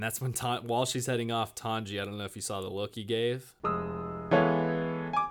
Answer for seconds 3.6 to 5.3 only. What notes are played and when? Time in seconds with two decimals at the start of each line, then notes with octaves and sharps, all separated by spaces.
3.64 F1 G#3 D#6 E6
4.31 E3 G#3 B3 A4 C#5 F5
5.13 G#5 D6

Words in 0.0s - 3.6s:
that's when Tan- while she's heading off, Tanji, I don't know if you saw the look he gave,